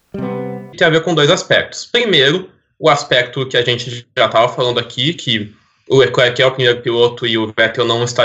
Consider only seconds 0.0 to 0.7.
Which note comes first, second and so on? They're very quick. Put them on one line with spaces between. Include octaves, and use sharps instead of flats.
G3 C3 B3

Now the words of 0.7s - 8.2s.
tem a ver com dois aspectos. Primeiro, o aspecto que a gente já estava falando aqui, que o Leclerc é o primeiro piloto e o Vettel não está